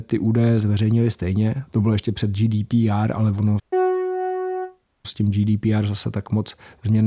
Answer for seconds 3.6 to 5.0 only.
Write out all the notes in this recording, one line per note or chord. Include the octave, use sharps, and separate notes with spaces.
F#4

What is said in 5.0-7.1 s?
s tím GDPR zase tak moc změn